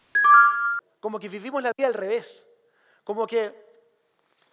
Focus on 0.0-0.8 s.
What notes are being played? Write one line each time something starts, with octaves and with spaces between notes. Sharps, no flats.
G#6
D6
F6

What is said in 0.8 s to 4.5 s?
Como que vivimos la vida al revés. Como que,